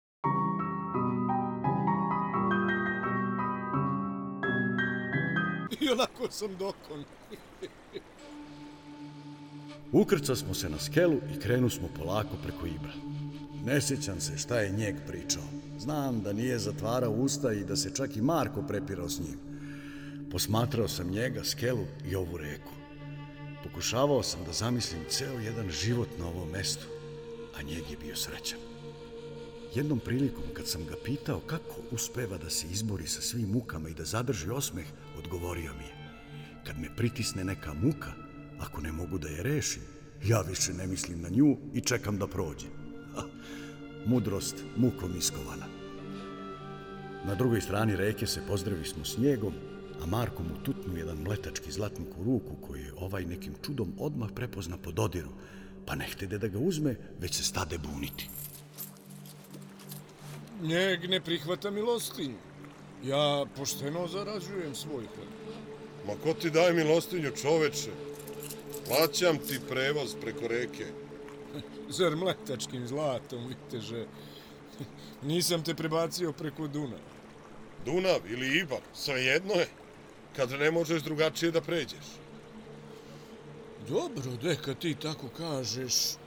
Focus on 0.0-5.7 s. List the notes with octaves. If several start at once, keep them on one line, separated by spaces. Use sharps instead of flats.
C#3 E3 G3 A#5 C#6
C#6 E6
B2 G3 B5 D#6
G5 A#5
C#3 E3 G3 G#5 B5
A#5 C#6
B5 D#6
A#2 G3 C#6 E6
D#6 G6
G6 A#6
G6 A#6
B2 G3 C#6 E6
B5 D#6
C#3 G3 C#6 E6
B2 G3 E6 G#6
G6 A#6
C#3 E3 G3 G#6 B6
D#6 G6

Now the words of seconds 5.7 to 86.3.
I onako sam dokon. Ukrca smo se na skelu i krenu smo polako preko Ibra. Ne sjećam se šta je njeg pričao. Znam da nije zatvarao usta i da se čak i Marko prepirao s njim. Posmatrao sam njega, skelu i ovu reku. Pokušavao sam da zamislim ceo jedan život na ovom mestu, a njeg je bio srećan. Jednom prilikom, kad sam ga pitao kako uspeva da se izbori sa svim mukama i da zadrži osmeh, odgovorio mi je. Kad me pritisne neka muka, ako ne mogu da je rešim, ja više ne mislim na nju i čekam da prođe. Ha, mudrost mukom iskovana. Na drugoj strani reke se pozdravi smo snijegom, a Marko mu tutnu jedan mletački zlatnik u ruku koji je ovaj nekim čudom odmah prepozna po dodiru, pa ne htede da ga uzme, već se stade buniti. Njeg ne prihvata milostinju. Ja pošteno zarađujem svoj hleb. Ma ko ti daje milostinju, čoveče? Plaćam ti prevoz preko reke. Zar mletačkim zlatom, viteže? Nisam te prebacio preko Dunava. Dunav ili Ibar, sve jedno je. Kad ne možeš drugačije da pređeš. Dobro, deka ti tako kažeš,